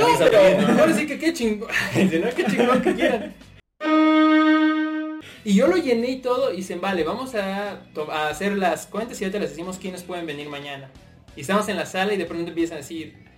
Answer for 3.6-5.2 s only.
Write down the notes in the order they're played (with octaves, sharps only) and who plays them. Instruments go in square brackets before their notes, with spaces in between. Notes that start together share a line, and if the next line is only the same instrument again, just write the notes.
[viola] D#4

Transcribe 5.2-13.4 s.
Y yo lo llené y todo y dicen, vale, vamos a, hacer las cuentas y ahorita les decimos quiénes pueden venir mañana. Y estamos en la sala y de pronto empiezan a decir,